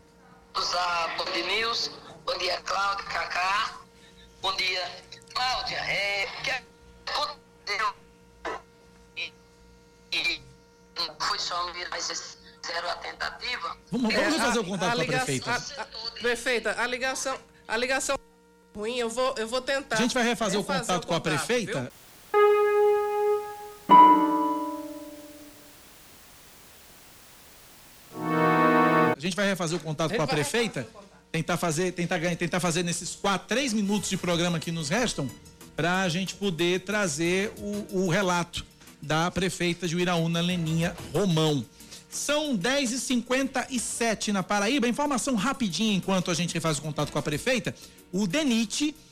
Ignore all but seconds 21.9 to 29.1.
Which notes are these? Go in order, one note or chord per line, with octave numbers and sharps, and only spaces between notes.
G#4
D4 D#4 A4 B5
B2 E3 A#3 D#4 F#4 A4